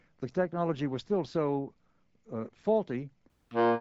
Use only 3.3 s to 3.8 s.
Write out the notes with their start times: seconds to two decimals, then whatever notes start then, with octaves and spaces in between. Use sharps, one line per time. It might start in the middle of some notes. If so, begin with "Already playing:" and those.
3.54 A#2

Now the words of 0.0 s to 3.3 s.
the technology was still so uh, faulty